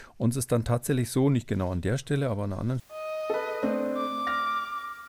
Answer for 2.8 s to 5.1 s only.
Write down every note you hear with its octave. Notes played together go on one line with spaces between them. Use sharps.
D#5
A4 B4
A3 C4 D4
D6
F6 A#6